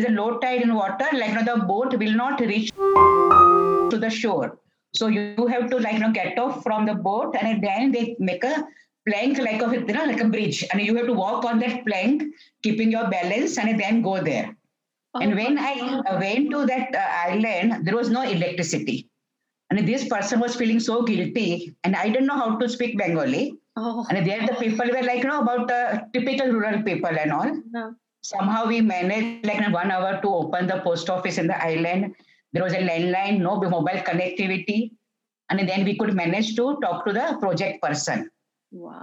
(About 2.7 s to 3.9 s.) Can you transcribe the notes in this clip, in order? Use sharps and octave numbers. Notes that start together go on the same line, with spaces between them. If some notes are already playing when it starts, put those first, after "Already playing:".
G4
G4 C6
F3
F3 D#6
G4
F3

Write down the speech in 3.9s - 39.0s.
to the shore. So you have to like you know get off from the boat and then they make a plank like a you know like a bridge. And you have to walk on that plank keeping your balance and then go there. Oh, and when i went to that uh, island there was no electricity and this person was feeling so guilty, and I didn't know how to speak Bengali. Oh. And there the people were like, you know, about the typical rural people and all. No. Somehow we managed like one hour to open the post office in the island. There was a landline, no mobile connectivity. And then we could manage to talk to the project person. Wow.